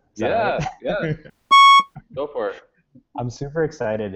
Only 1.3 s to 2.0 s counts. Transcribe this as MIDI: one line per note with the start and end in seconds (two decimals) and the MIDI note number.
1.52 1.79 85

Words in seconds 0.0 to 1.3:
Yeah, right? yeah,